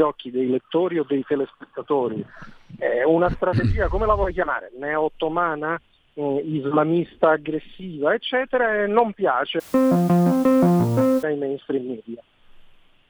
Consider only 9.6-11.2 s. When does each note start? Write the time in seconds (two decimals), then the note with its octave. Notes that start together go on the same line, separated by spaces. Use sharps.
9.74 C4
9.91 F3
10.10 F3
10.26 C4
10.45 C4
10.62 F3
10.79 A#2
10.97 C4